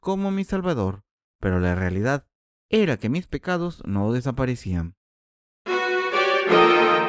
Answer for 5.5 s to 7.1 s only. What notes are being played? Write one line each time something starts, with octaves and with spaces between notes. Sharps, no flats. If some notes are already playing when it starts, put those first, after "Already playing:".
F#4 B4
F#4 G4 C#5 D5
D#3 F3 A#3 A4 D#5 G5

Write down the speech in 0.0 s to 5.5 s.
como mi Salvador, pero la realidad era que mis pecados no desaparecían.